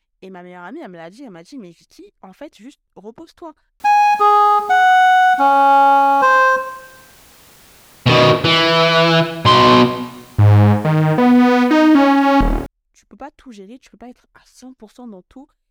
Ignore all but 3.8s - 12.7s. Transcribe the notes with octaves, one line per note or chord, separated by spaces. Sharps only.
G#5
G#4
F#5
C#4
C5
B2 D#3
E3
B2 C6
G#2
D#3
B3
D#4
C#4
D#1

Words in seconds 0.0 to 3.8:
Et ma meilleure amie, elle me l'a dit, elle m'a dit, mais Vicky, en fait, juste repose-toi.